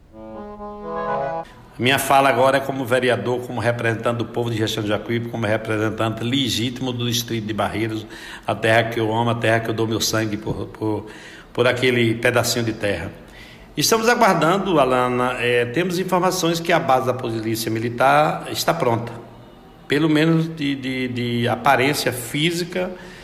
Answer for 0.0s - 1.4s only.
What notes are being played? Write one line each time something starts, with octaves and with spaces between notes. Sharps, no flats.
A2
G#3
G#3
E3
C#5
C#3 B4
B4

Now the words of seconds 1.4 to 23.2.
Minha fala agora é como vereador, como representante do povo de Gestão de Jacuípe, como representante legítimo do distrito de Barreiros, a terra que eu amo, a terra que eu dou meu sangue por, por, por aquele pedacinho de terra. Estamos aguardando, Alana, é, temos informações que a base da Polícia Militar está pronta, pelo menos de, de, de aparência física